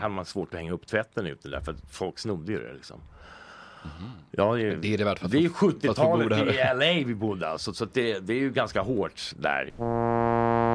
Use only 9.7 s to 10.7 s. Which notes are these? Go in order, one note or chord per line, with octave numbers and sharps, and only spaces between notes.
A#2